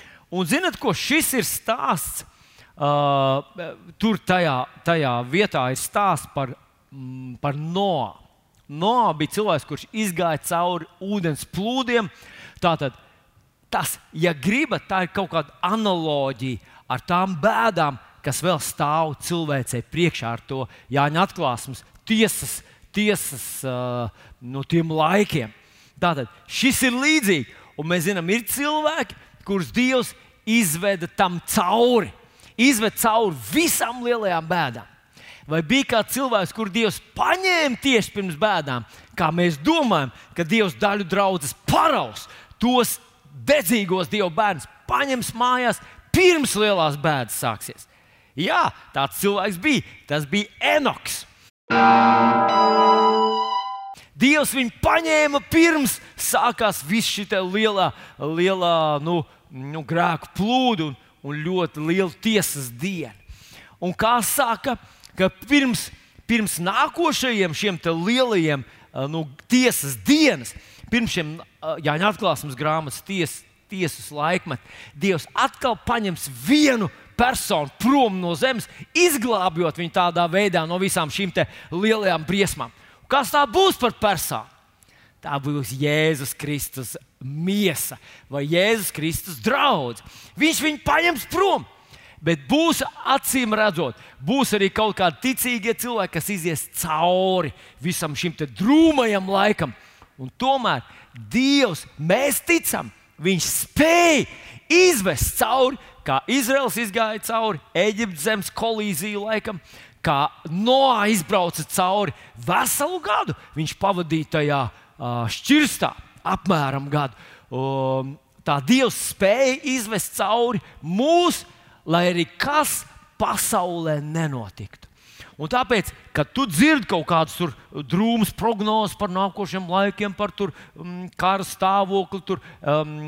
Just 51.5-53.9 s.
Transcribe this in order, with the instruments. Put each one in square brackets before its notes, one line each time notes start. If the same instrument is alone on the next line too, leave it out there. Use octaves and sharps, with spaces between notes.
[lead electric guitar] A#2 [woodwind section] G3 G#3 E4 [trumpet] A#4 [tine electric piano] G5 F6
[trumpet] A3 [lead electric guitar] B5